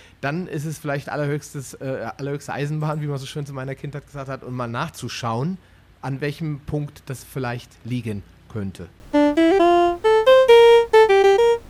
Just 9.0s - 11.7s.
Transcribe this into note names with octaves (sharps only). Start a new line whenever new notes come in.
D4
E4
G4
F4
A4
C5
A#4
A4
G4
G4
A#4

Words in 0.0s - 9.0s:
dann ist es vielleicht allerhöchstes, äh, allerhöchste Eisenbahn, wie man so schön zu meiner Kindheit gesagt hat, und mal nachzuschauen, an welchem Punkt das vielleicht liegen könnte.